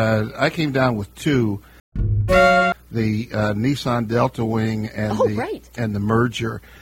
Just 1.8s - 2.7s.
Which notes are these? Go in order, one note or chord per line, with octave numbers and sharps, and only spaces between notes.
D#1 G#1
F#3 G3 F#4 C#5 F5